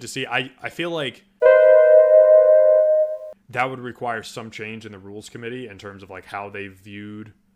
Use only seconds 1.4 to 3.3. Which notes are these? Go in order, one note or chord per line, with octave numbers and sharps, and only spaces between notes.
B4 C5 D#5